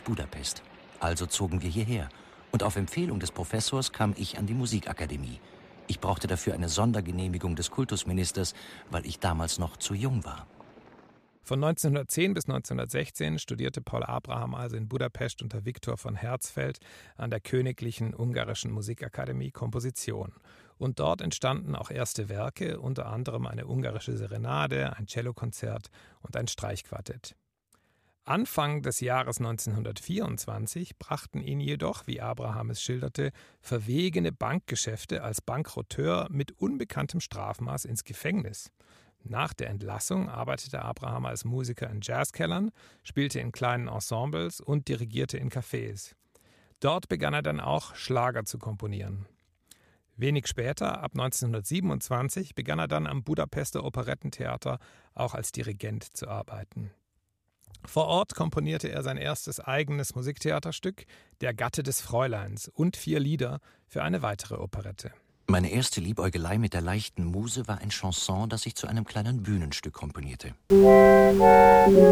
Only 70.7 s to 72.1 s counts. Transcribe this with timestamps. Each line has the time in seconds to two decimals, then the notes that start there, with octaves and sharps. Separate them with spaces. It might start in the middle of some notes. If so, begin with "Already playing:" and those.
Already playing: G3
70.83 C5 E5 G5
71.39 A#4 C#5 F#5 A5
71.86 G3
71.95 F#3 G#4 C#5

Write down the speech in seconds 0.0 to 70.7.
Budapest. Also zogen wir hierher. Und auf Empfehlung des Professors kam ich an die Musikakademie. Ich brauchte dafür eine Sondergenehmigung des Kultusministers, weil ich damals noch zu jung war. Von 1910 bis 1916 studierte Paul Abraham also in Budapest unter Viktor von Herzfeld an der Königlichen Ungarischen Musikakademie Komposition. Und dort entstanden auch erste Werke, unter anderem eine ungarische Serenade, ein Cellokonzert und ein Streichquartett. Anfang des Jahres 1924 brachten ihn jedoch, wie Abraham es schilderte, verwegene Bankgeschäfte als Bankrotteur mit unbekanntem Strafmaß ins Gefängnis. Nach der Entlassung arbeitete Abraham als Musiker in Jazzkellern, spielte in kleinen Ensembles und dirigierte in Cafés. Dort begann er dann auch Schlager zu komponieren. Wenig später, ab 1927, begann er dann am Budapester Operettentheater auch als Dirigent zu arbeiten. Vor Ort komponierte er sein erstes eigenes Musiktheaterstück, Der Gatte des Fräuleins, und vier Lieder für eine weitere Operette. Meine erste Liebäugelei mit der leichten Muse war ein Chanson, das ich zu einem kleinen Bühnenstück komponierte.